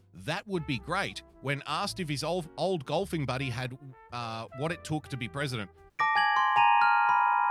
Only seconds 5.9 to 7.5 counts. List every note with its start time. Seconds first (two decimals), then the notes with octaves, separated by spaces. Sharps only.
5.99 A5 D6 A#6 D7
6.15 G#5 G#6 F#7
6.36 C6
6.56 G#5 A#5 D#7
6.81 F6
7.09 B5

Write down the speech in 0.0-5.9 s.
That would be great. When asked if his old, old golfing buddy had uh, what it took to be president.